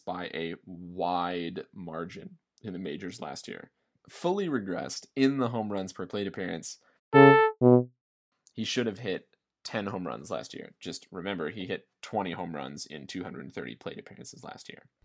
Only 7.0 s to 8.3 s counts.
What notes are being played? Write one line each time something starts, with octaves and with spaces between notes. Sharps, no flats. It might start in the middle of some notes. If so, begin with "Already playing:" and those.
C#3 A4
B2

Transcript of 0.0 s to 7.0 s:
by a wide margin in the majors last year. Fully regressed in the home runs per plate appearance.